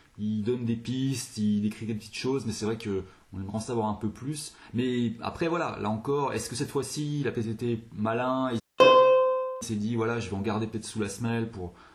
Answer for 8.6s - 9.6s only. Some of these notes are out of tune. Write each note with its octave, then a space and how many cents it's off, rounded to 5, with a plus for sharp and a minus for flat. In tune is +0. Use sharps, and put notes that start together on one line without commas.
C5 -20